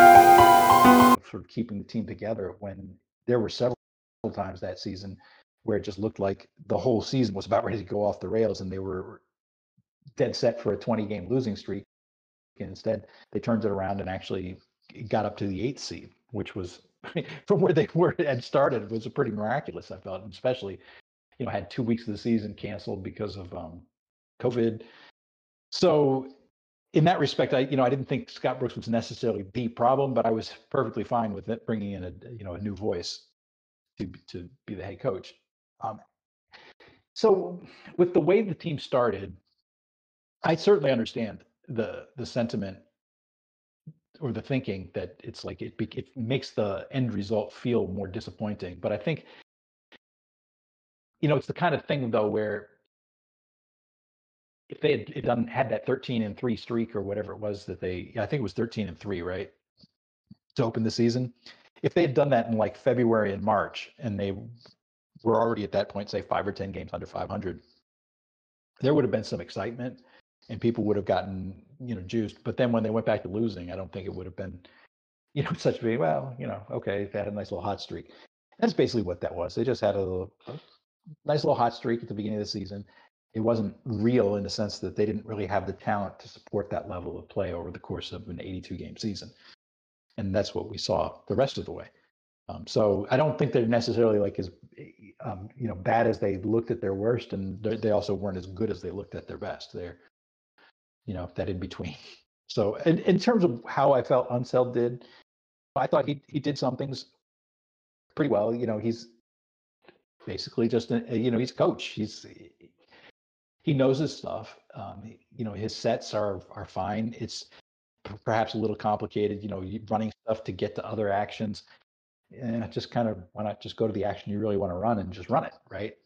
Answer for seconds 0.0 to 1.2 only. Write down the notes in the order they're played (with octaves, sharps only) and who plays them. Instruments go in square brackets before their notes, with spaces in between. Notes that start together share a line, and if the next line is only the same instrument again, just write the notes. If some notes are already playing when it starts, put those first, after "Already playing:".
Already playing: [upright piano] B3 F4 [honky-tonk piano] F5 G5
[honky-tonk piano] G5
[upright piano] F4 [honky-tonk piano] B5
[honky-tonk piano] C6
[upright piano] B3
[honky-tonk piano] C6